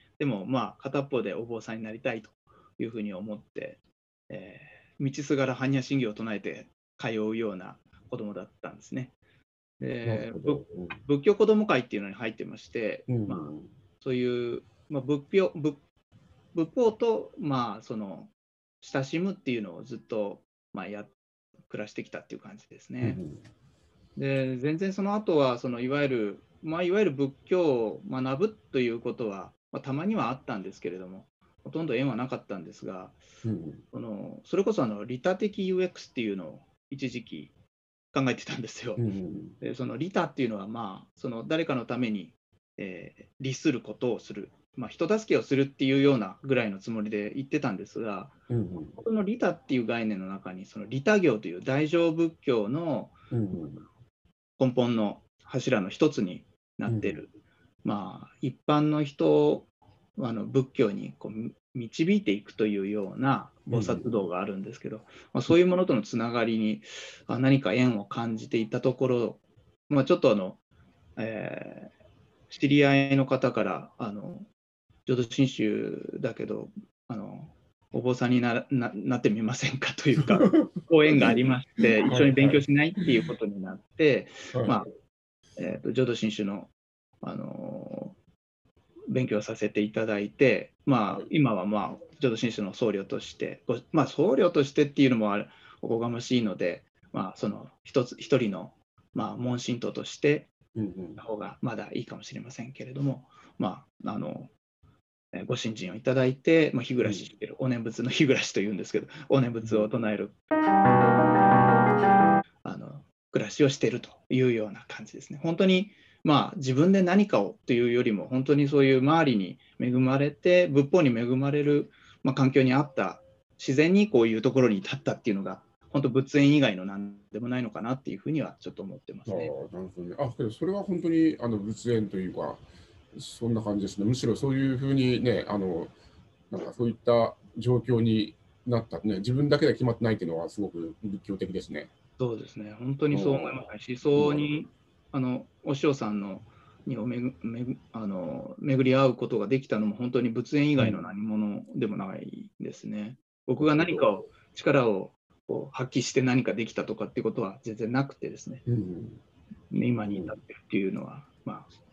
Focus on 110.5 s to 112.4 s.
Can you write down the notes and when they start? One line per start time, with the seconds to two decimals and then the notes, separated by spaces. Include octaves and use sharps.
110.51 D#4
110.67 G3
110.85 B2
111.01 A#3
111.18 D#4
111.35 G3
111.51 B2
111.68 A#3
111.86 G#4
112.03 G3
112.20 E3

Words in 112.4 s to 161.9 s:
あの、暮らしをしているというような感じですね。本当に、まあ、自分で何かをというよりも、本当にそういう周りに恵まれて、仏法に恵まれる、まあ、環境にあった、自然にこういうところに立ったっていうのが、本当、仏縁以外の何でもないのかなっていうふうにはちょっと思ってますああ、なね。るほどね。あ、けどそれは本当にあの仏縁というか、そんな感じですね。むしろそういうふうにね、あの、なんかそういった状況になったね、自分だけで決まってないっていうのはすごく仏教的ですね。そうですね、本当にそう思います。思想に、あの、お師匠さんの、におめぐめぐあの巡り合うことができたのも、本当に仏縁以外の何者でもないですね。僕が何かを、力をこう発揮して何かできたとかっていうことは全然なくてですね、うん今に至ってるっていうのは、まあ、